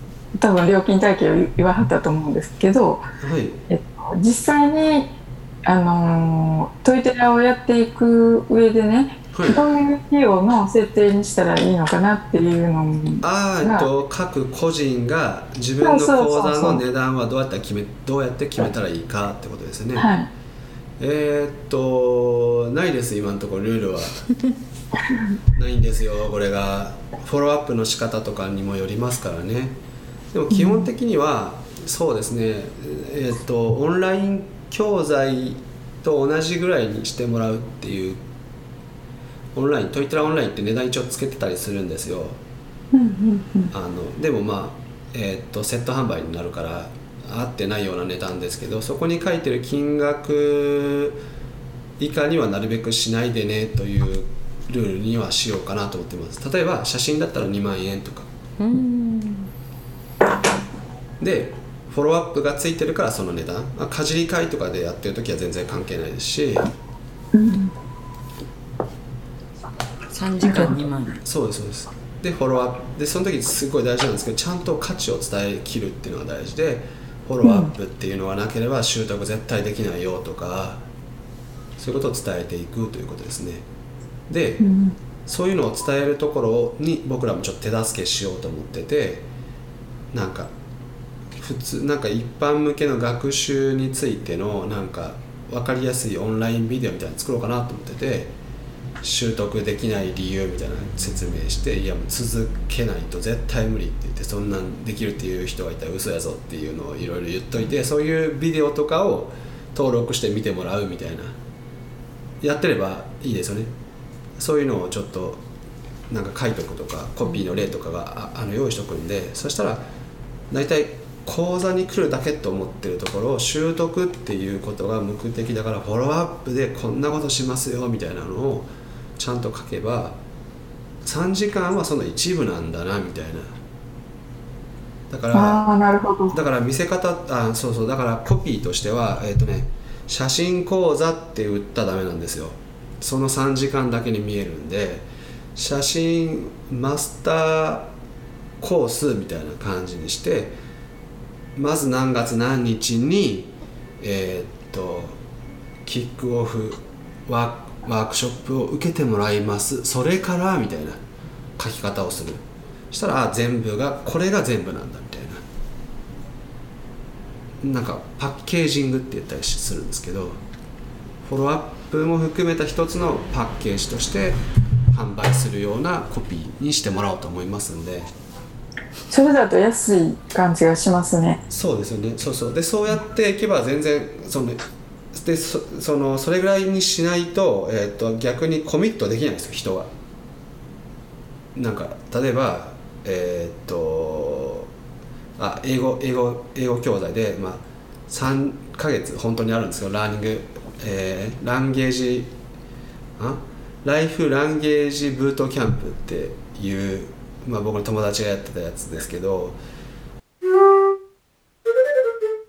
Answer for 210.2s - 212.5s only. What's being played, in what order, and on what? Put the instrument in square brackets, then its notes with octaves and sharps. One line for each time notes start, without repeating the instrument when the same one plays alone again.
[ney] F#4
G4
A#4
C5
D5
C5
A#4
A4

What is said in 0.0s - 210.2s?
多分料金体系を言わはったと思うんですけど、はい。えっと、実際にあのトイテラをやっていく上でねはいどういう費用の設定にしたらいいのかなっていうのもあーえっと各個人が自分の口座の値段はどうやって決めどうやって決めたらいいかってことですね、はい。えーっとないです今のところルールは。ないんですよこれが。フォローアップの仕方とかにもよりますからね。でも基本的には、そうですね。えーっとオンライン教材と同じぐらいにしてもらうっていうオンライントイトラオンラインって値段一応つけてたりするんですよ。うんうんうん。あのでもまあ、えーっとセット販売になるから合ってないような値段ですけどそこに書いてる金額以下にはなるべくしないでねというルールにはしようかなと思ってます。例えば写真だったら2万円とか。うん。でフォローアップがついてるからその値段。あかじり会とかでやってる時は全然関係ないですし 3時間2万。円そうですそうです。でフォローアップ。でその時すごい大事なんですけどちゃんと価値を伝えきるっていうのが大事でフォローアップっていうのがなければ習得絶対できないよとかそういうことを伝えていくということですね。で、うん。そういうのを伝えるところに僕らもちょっと手助けしようと思っててなんか普通なんか一般向けの学習についてのなんか分かりやすいオンラインビデオみたいなの作ろうかなと思ってて習得できない理由みたいな説明していやもう続けないと絶対無理って言ってそんなんできるっていう人がいたら嘘やぞっていうのをいろいろ言っといてそういうビデオとかを登録して見てもらうみたいなやってればいいですよね。そういうのをちょっとなんか書いとくとかコピーの例とかがああの用意しとくんでそしたら大体講座に来るだけと思ってるところを習得っていうことが目的だからフォローアップでこんなことしますよみたいなのをちゃんと書けば 3時間はその一部なんだなみたいな。だからああなるほど。だから見せ方あそうそう。だからコピーとしてはえっ、とね写真講座って打ったらダメなんですよ。その3時間だけに見えるんで 写真マスターコースみたいな感じにしてまず何月何日にえーっとキックオフワーワークショップを受けてもらいます。それからみたいな書き方をする。そしたらあ全部がこれが全部なんだみたいな。なんかパッケージングって言ったりするんですけどフォローアップも含めた一つのパッケージとして販売するようなコピーにしてもらおうと思いますんで。それだと安い感じがしますね。そうですよね。そうそう。でそうやっていけば全然そのでそそのそれぐらいにしないと,、えー、と逆にコミットできないんですよ人がなんか例えばえっ、とあ英語英語英語教材で、まあ、3ヶ月本当にあるんですよラーニング、えーランゲージあ？ライフランゲージブートキャンプっていう、まあ、僕の友達がやってたやつですけど